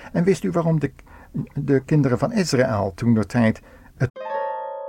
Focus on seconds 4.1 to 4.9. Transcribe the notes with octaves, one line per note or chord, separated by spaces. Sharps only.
A#4 C5 C#5 D#5 A5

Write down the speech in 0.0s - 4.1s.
En wist u waarom de de kinderen van Israël toen de tijd het